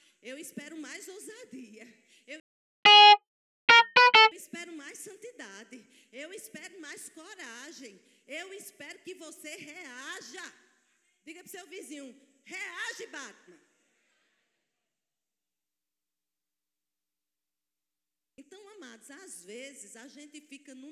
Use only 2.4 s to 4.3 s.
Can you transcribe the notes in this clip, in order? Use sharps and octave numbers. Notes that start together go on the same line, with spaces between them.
G#4
A#4
B4
A4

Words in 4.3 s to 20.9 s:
espero mais santidade. Eu espero mais coragem. Eu espero que você reaja. Diga para o seu vizinho: reage, Batman. Então, amados, às vezes a gente fica no